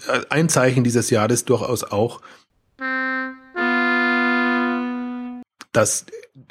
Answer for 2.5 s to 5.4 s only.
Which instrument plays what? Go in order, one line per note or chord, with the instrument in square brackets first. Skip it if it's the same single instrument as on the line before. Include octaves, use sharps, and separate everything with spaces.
[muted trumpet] C4
[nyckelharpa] B3 [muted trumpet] F4